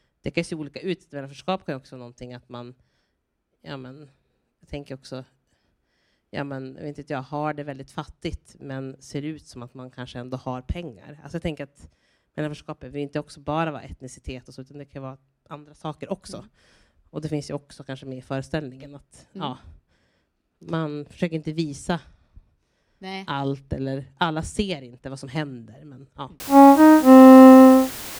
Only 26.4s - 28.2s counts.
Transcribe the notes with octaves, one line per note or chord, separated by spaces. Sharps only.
C#4
D#4
C4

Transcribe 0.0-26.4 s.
det kan ju se olika ut. Ett mellanförskap kan också vara någonting att man, ja men, jag tänker också, ja men, jag vet inte, jag har det väldigt fattigt, men ser ut som att man kanske ändå har pengar. Alltså jag tänker att mellanförskapet behöver inte också bara vara etnicitet och så, utan det kan vara andra saker också. Och det finns ju också kanske med i föreställningen att Mm. ja, man försöker inte visa Nej. allt eller alla ser inte vad som händer. Men, ja.